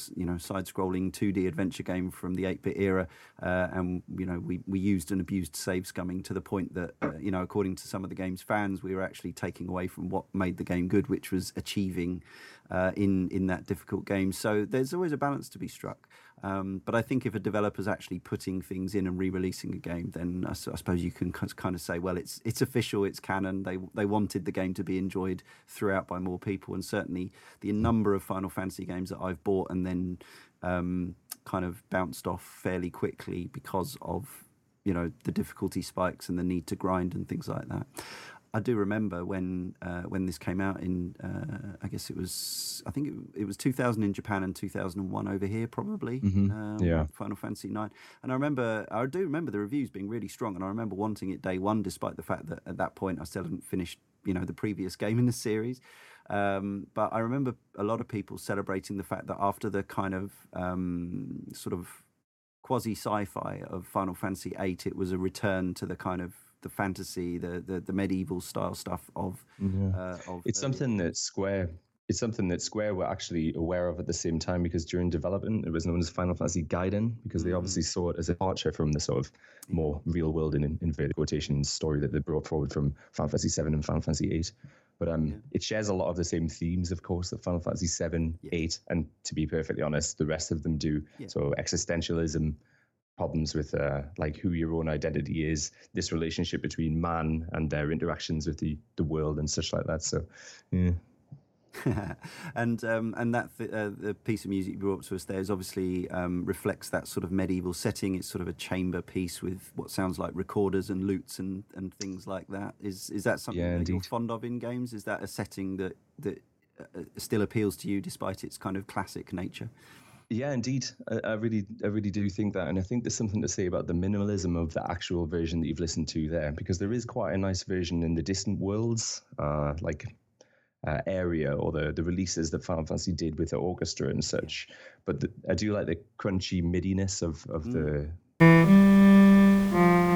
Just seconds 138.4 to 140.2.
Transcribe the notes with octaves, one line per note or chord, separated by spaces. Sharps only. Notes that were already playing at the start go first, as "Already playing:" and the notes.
Already playing: E3
G3
F3